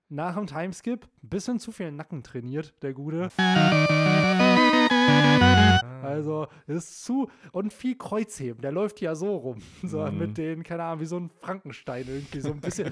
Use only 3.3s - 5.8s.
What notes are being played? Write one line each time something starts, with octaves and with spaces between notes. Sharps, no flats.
F#3 G#5
D#3 F5
D#3 D5
D#3
F#3
F#3
B3 D#5
D#4 B5
B3 A#5
B3 G#5
D3
B3
F#2 F#5
G#3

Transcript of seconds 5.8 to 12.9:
Ah. Also ist zu und viel Kreuzheben. Der läuft ja so rum, so Mhm. mit den, keine Ahnung, wie so ein Frankenstein irgendwie so ein bisschen.